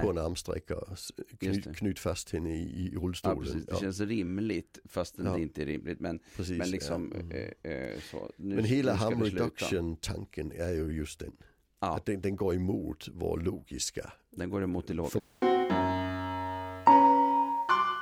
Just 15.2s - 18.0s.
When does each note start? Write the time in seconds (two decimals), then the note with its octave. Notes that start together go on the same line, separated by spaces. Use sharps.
15.42 C4 F#4
15.70 F#2
16.87 C#4 B4 A#5
17.69 C6 D6 F#6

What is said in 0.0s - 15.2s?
på en armsträcka, Just knyt, knyt fast henne i, i ja, rullstolen. precis. Det Ja, känns rimligt fastän Ja. det inte är rimligt. Men, precis, men liksom ja. Mm. eh, så. Nu, Men hela harm det sluta. reduction-tanken är ju just den. Ja, Att den, den går emot vår logiska den går emot det logiska.